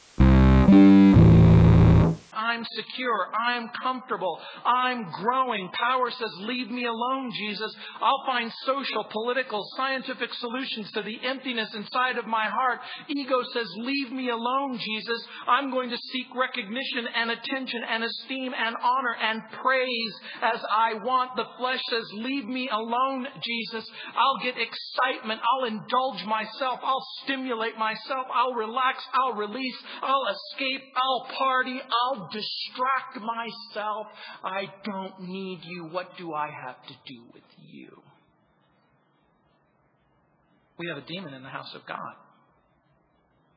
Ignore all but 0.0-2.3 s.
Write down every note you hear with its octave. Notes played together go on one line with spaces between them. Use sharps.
C2
G3 D4
D#1 A2 E3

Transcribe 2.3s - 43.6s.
I'm secure. I'm comfortable. I'm growing. Power says, leave me alone, Jesus. I'll find social, political, scientific solutions to the emptiness inside of my heart. Ego says, leave me alone, Jesus. I'm going to seek recognition and attention and esteem and honor and praise as I want. The flesh says, leave me alone, Jesus. I'll get excitement. I'll indulge myself. I'll stimulate myself. I'll relax relax, I'll release, I'll escape, I'll party, I'll distract myself. I don't need you. What do I have to do with you? We have a demon in the house of God.